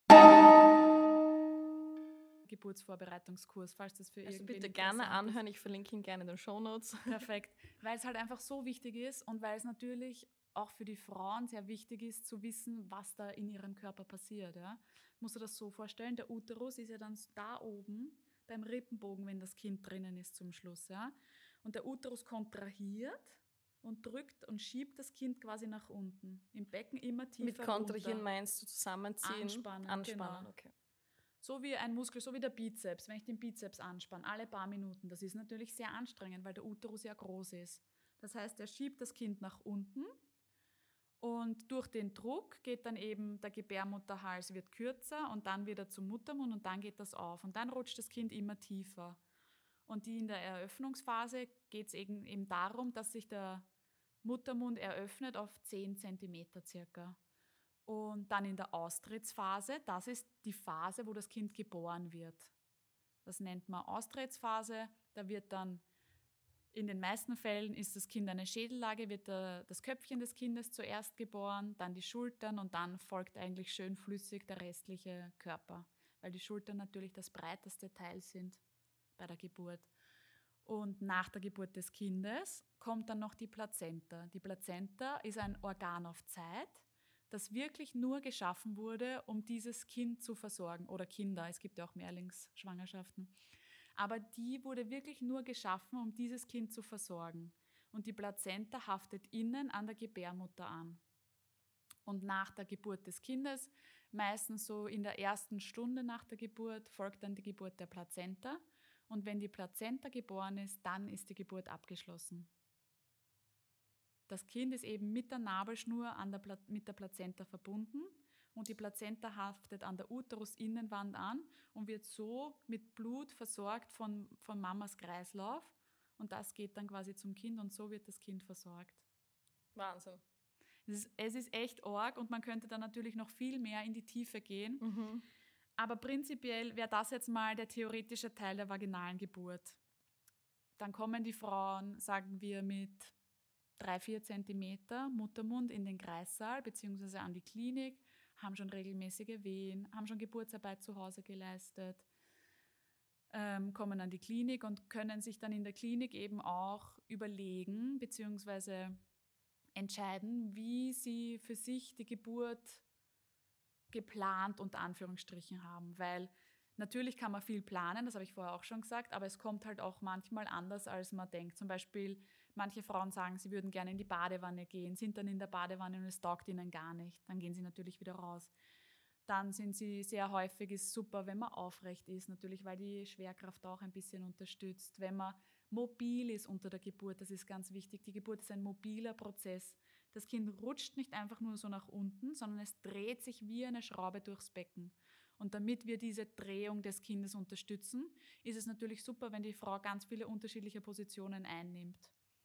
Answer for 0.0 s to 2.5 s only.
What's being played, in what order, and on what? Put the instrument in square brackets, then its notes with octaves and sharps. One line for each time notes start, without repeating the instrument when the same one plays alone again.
[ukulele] D#4 A5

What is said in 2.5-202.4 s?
Geburtsvorbereitungskurs, falls das für also bitte gerne anhören. Ich verlinke ihn gerne in den Shownotes. Perfekt. Weil es halt einfach so wichtig ist und weil es natürlich auch für die Frauen sehr wichtig ist, zu wissen, was da in ihrem Körper passiert. Ja? Musst du das so vorstellen? Der Uterus ist ja dann da oben beim Rippenbogen, wenn das Kind drinnen ist zum Schluss. Ja? Und der Uterus kontrahiert und drückt und schiebt das Kind quasi nach unten. Im Becken immer tiefer Mit Kontrahieren runter. meinst du zusammenziehen? Anspannen. Anspannen, genau. okay. So wie ein Muskel, so wie der Bizeps. Wenn ich den Bizeps anspanne, alle paar Minuten, das ist natürlich sehr anstrengend, weil der Uterus ja groß ist. Das heißt, er schiebt das Kind nach unten und durch den Druck geht dann eben der Gebärmutterhals wird kürzer und dann wieder zum Muttermund und dann geht das auf und dann rutscht das Kind immer tiefer. Und die in der Eröffnungsphase geht es eben, eben darum, dass sich der Muttermund eröffnet auf 10 cm circa. Und dann in der Austrittsphase, das ist die Phase, wo das Kind geboren wird. Das nennt man Austrittsphase. Da wird dann in den meisten Fällen ist das Kind eine Schädellage, wird der, das Köpfchen des Kindes zuerst geboren, dann die Schultern und dann folgt eigentlich schön flüssig der restliche Körper, weil die Schultern natürlich das breiteste Teil sind bei der Geburt. Und nach der Geburt des Kindes kommt dann noch die Plazenta. Die Plazenta ist ein Organ auf Zeit, das wirklich nur geschaffen wurde, um dieses Kind zu versorgen oder Kinder. Es gibt ja auch Mehrlingsschwangerschaften. Aber die wurde wirklich nur geschaffen, um dieses Kind zu versorgen. Und die Plazenta haftet innen an der Gebärmutter an. Und nach der Geburt des Kindes, meistens so in der ersten Stunde nach der Geburt, folgt dann die Geburt der Plazenta. Und wenn die Plazenta geboren ist, dann ist die Geburt abgeschlossen. Das Kind ist eben mit der Nabelschnur an der mit der Plazenta verbunden und die Plazenta haftet an der Uterusinnenwand an und wird so mit Blut versorgt von, von Mamas Kreislauf. Und das geht dann quasi zum Kind und so wird das Kind versorgt. Wahnsinn. Es ist, es ist echt arg und man könnte da natürlich noch viel mehr in die Tiefe gehen. Mhm. Aber prinzipiell wäre das jetzt mal der theoretische Teil der vaginalen Geburt. Dann kommen die Frauen, sagen wir, mit drei, vier Zentimeter Muttermund in den Kreissaal bzw. an die Klinik, haben schon regelmäßige Wehen, haben schon Geburtsarbeit zu Hause geleistet, ähm, kommen an die Klinik und können sich dann in der Klinik eben auch überlegen bzw. entscheiden, wie sie für sich die Geburt geplant unter Anführungsstrichen haben, weil natürlich kann man viel planen, das habe ich vorher auch schon gesagt, aber es kommt halt auch manchmal anders, als man denkt. Zum Beispiel, manche Frauen sagen, sie würden gerne in die Badewanne gehen, sind dann in der Badewanne und es taugt ihnen gar nicht. Dann gehen sie natürlich wieder raus. Dann sind sie sehr häufig, ist super, wenn man aufrecht ist, natürlich, weil die Schwerkraft auch ein bisschen unterstützt. Wenn man mobil ist unter der Geburt, das ist ganz wichtig. Die Geburt ist ein mobiler Prozess. Das Kind rutscht nicht einfach nur so nach unten, sondern es dreht sich wie eine Schraube durchs Becken. Und damit wir diese Drehung des Kindes unterstützen, ist es natürlich super, wenn die Frau ganz viele unterschiedliche Positionen einnimmt.